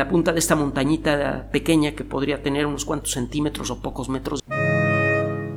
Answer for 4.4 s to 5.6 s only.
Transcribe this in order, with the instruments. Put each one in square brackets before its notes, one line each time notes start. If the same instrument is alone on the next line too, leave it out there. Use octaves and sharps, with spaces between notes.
[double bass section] G#2 C#3 E3 [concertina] D#5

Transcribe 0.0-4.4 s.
la punta de esta montañita pequeña que podría tener unos cuantos centímetros o pocos metros